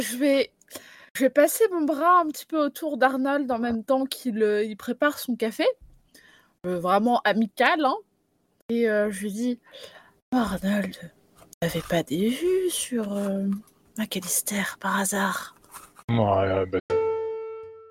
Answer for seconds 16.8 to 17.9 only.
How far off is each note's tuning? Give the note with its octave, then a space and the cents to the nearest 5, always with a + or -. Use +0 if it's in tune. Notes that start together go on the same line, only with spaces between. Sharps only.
A4 +15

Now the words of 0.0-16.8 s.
je vais, je vais passer mon bras un petit peu autour d'Arnold en même temps qu'il euh, il prépare son café. Euh, vraiment amical, hein. Et euh, je lui dis, Arnold, t'avais pas des vues sur euh, McAllister par hasard bah